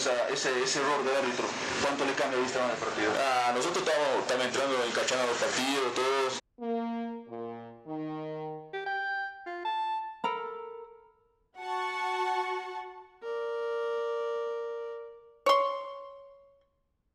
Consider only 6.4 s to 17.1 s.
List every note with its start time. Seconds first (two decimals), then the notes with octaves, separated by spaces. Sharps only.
6.61 A#3
7.29 A#2
7.87 D#3
8.73 G4
8.86 G5
9.46 F4
9.65 A5
10.24 A4 A#4 A#5 B5
11.58 F#4 F#5 A5 C#6
13.23 A#4 D5
15.46 C#5 C6